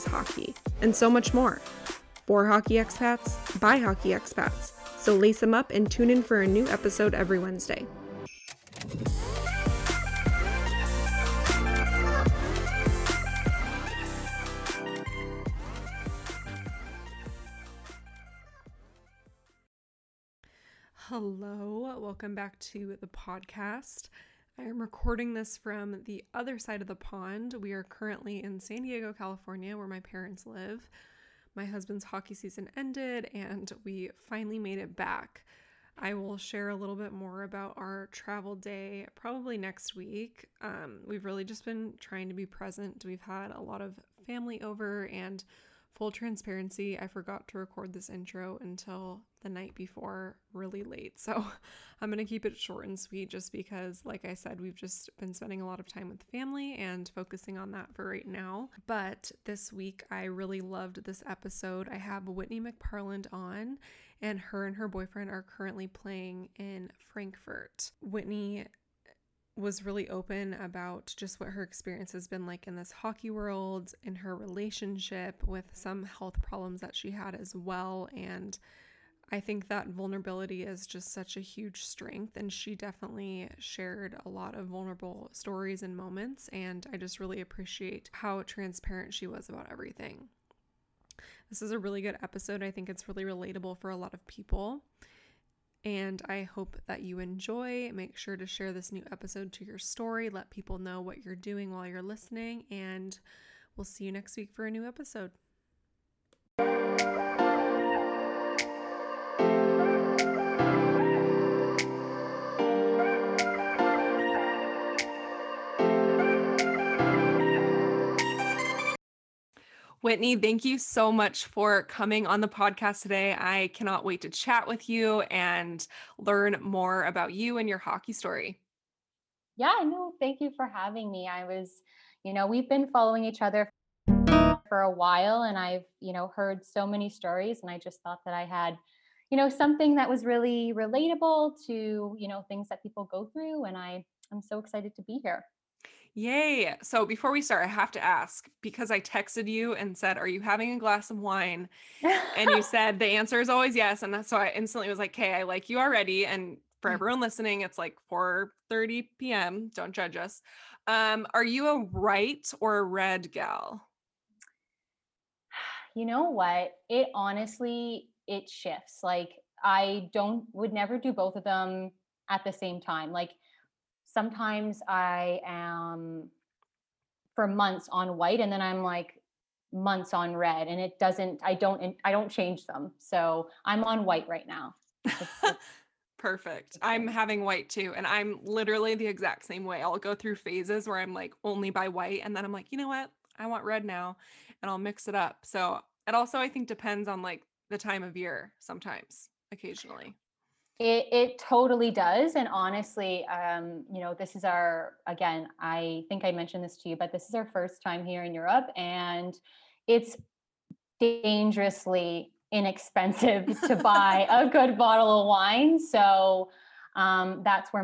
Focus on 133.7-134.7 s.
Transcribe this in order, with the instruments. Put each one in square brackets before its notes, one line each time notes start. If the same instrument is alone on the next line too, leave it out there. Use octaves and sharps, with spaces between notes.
[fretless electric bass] D1 G3 A#3
[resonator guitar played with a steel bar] E3 D#4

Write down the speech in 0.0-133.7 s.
hockey, and so much more. For hockey expats, by hockey expats. So lace them up and tune in for a new episode every Wednesday. Hello, welcome back to the podcast. I am recording this from the other side of the pond. We are currently in San Diego, California, where my parents live. My husband's hockey season ended and we finally made it back. I will share a little bit more about our travel day probably next week. Um, we've really just been trying to be present. We've had a lot of family over, and full transparency, I forgot to record this intro until the night before, really late. So I'm going to keep it short and sweet just because, like I said, we've just been spending a lot of time with family and focusing on that for right now. But this week, I really loved this episode. I have Whitney McParland on, and her and her boyfriend are currently playing in Frankfurt. Whitney was really open about just what her experience has been like in this hockey world, in her relationship with some health problems that she had as well. And I think that vulnerability is just such a huge strength. And she definitely shared a lot of vulnerable stories and moments. And I just really appreciate how transparent she was about everything. This is a really good episode. I think it's really relatable for a lot of people. And I hope that you enjoy. Make sure to share this new episode to your story. Let people know what you're doing while you're listening. And we'll see you next week for a new episode. Whitney, thank you so much for coming on the podcast today. I cannot wait to chat with you and learn more about you and your hockey story. yeah no thank you for having me i was you know we've been following each other